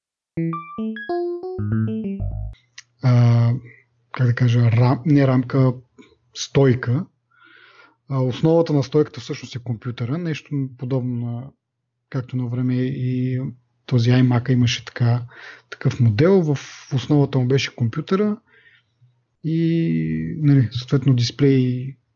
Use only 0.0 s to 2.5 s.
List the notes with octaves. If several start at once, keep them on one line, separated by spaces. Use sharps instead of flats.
E3
D6
A3
G#6
F4
F#4
G#2
A2
A3
G3
G1
G#1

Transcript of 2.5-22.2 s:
uh, как да кажа, рам, не рамка, стойка. Uh, основата на стойката всъщност е компютъра, нещо подобно както на време и този iMac имаше така, такъв модел, в основата му беше компютъра и нали, съответно дисплей,